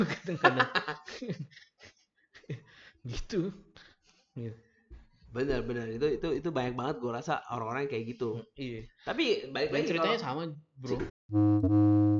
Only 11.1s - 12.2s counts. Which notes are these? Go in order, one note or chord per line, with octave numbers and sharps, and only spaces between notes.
G#2
F#2
G#2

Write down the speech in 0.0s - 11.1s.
kadang-kadang. Gitu. Gitu Bener bener. Itu itu itu banyak banget gue rasa orang-orang kayak gitu. iya. Tapi balik lagi ceritanya kalau- sama bro.